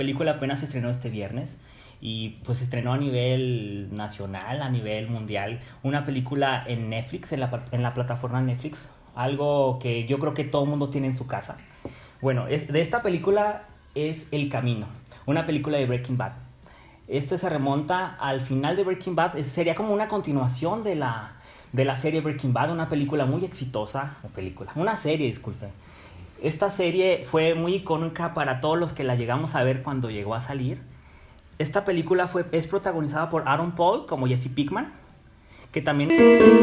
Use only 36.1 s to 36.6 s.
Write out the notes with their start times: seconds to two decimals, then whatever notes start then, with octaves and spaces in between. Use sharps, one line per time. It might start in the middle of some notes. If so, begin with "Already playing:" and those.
Already playing: E4
36.18 A#3
36.40 A3
36.45 A#3